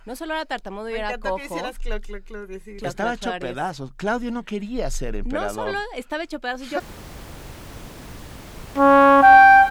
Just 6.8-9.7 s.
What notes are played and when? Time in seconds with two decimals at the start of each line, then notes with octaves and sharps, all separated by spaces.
8.78 C#4
9.23 G5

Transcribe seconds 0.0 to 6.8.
No solo era tartamudo y era cojo. clo, clo. Clo- estaba hecho pedazos Claudio no quería ser No emperador solo estaba hecho pedazos, yo